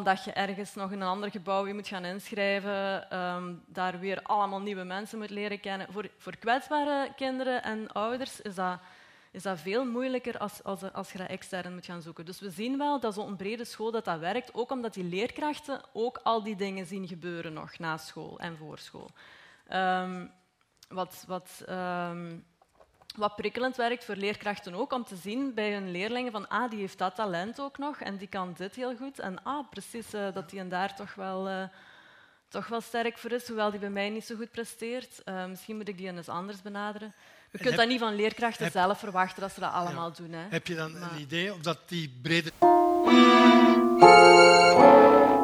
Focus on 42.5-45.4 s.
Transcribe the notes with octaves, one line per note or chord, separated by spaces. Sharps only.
D#4 F4
A#3 B3 E4 D6
F3 G#4 A4 C5 F6 C#7
G#1 B3 C#4 A4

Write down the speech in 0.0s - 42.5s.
dat je ergens nog in een ander gebouw je moet gaan inschrijven, ehm, daar weer allemaal nieuwe mensen moet leren kennen. Voor, voor kwetsbare kinderen en ouders is dat, is dat veel moeilijker als, als, als je dat extern moet gaan zoeken. Dus we zien wel dat zo'n brede school dat, dat werkt, ook omdat die leerkrachten ook al die dingen zien gebeuren nog na school en voor school. Ehm, wat, wat wat prikkelend werkt voor leerkrachten ook, om te zien bij hun leerlingen van ah, die heeft dat talent ook nog en die kan dit heel goed. En ah, precies, uh, dat die en daar toch wel, uh, toch wel sterk voor is, hoewel die bij mij niet zo goed presteert. Uh, misschien moet ik die eens anders benaderen. Je kunt dat niet van leerkrachten zelf verwachten dat ze dat allemaal doen. Hè. Heb je dan een idee of dat die brede